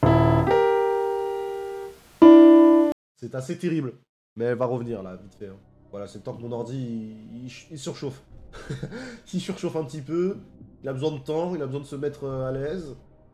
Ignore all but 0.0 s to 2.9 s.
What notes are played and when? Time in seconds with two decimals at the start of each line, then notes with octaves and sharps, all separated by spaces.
0.03 D#1 E4
0.47 G4 A#4
2.22 D4 E4